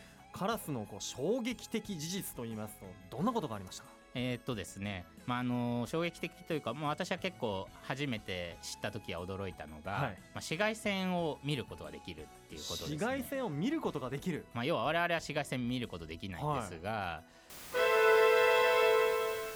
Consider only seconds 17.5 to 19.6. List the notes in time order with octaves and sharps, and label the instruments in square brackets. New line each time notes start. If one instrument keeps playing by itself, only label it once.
[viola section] A4 C5 E5 [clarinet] B4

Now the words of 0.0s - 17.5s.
カラスのこう衝撃的事実といいますとどんなことがありましたか？えー、っとですね、まあ、あの衝撃的というか、もう私は結構初めて知った時は驚いたのが、はい、まあ、紫外線を見ることができるっていうことです、ね、紫外線を見ることができる、まあ、要は我々は紫外線見ることできないんですが、は